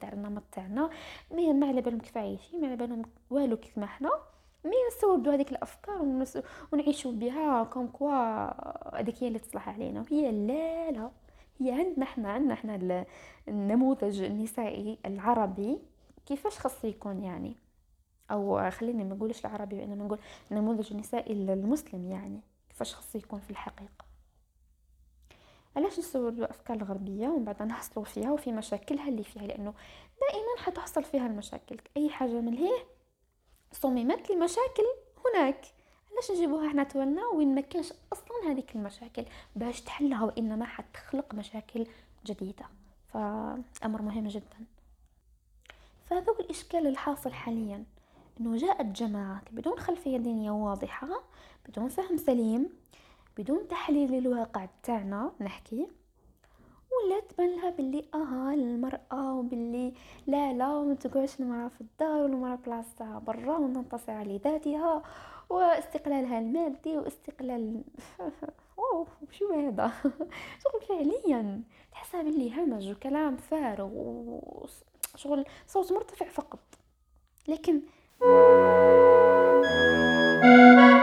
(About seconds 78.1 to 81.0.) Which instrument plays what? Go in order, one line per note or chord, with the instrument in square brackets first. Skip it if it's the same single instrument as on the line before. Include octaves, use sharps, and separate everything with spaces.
[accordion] F#2 [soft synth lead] B4
[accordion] E2 [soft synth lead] G#6
[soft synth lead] B3 [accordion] F5 F#5
[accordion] C#5 B5 C#6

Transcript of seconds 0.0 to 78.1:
على النمط تاعنا ما على بالهم كيف عايشين ما على بالهم والو كيف ما حنا. mais نسودو هذيك الأفكار ونعيشوا بها comme quoi هذيك هي اللي تصلح علينا. وهي لا لا. هي عندنا إحنا عندنا إحنا النموذج النسائي العربي. كيفاش خاص يكون يعني؟ أو خليني ما نقولش العربي وانما نقول النموذج النسائي المسلم يعني. كيفاش خاص يكون في الحقيقة؟ علاش نسولوا الأفكار الغربية ومن بعد نحصلوا فيها وفي مشاكلها اللي فيها؟ لأنه دائما حتحصل فيها المشاكل. أي حاجة من هي؟ صممت المشاكل هناك. علاش نجيبوها إحنا تولنا وين ما كانش أصلا هذيك المشاكل؟ باش تحلها وإنما حتخلق مشاكل جديدة. فأمر مهم جدا. فهذا هو الإشكال الحاصل حاليا. إنه جاءت جماعة بدون خلفية دينية واضحة بدون فهم سليم بدون تحليل للواقع تاعنا نحكي ولا تبان لها باللي أها المرأة وباللي لا لا وما تقعدش المرأة في الدار والمرأة بلاصتها برا وتنتصر على ذاتها واستقلالها المادي واستقلال واو شو هذا؟ شغل فعليا. تحسها باللي همج وكلام فارغ وشغل صوت مرتفع فقط. لكن